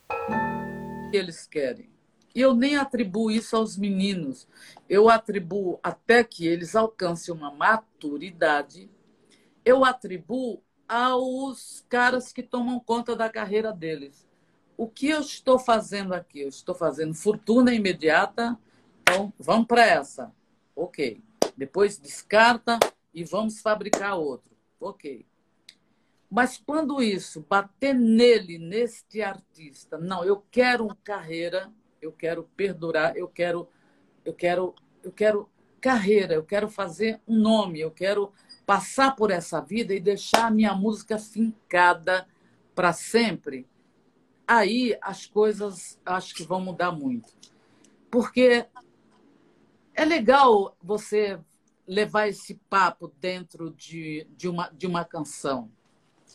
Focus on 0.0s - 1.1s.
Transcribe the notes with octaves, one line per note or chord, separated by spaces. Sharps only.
A#4 C5 G#5 E6 D#7
D#1 A#2 A5 A6